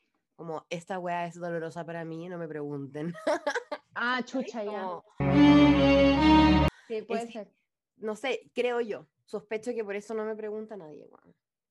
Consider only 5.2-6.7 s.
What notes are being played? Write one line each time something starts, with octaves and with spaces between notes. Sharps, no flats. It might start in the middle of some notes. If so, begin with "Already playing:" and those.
Already playing: C#2 C#3 F#3
D4
C#4
D2 D3 F#3 D#4